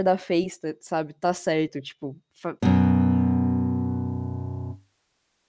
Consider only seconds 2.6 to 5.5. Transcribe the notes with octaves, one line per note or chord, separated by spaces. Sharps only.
F#2 B2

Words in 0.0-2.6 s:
dar festa, sabe? Tá certo, tipo, fa